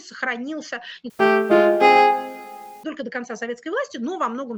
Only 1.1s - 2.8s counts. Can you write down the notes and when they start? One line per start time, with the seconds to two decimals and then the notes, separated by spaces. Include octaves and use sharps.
1.19 A3 G4
1.50 G#3 F4
1.81 C4 G#4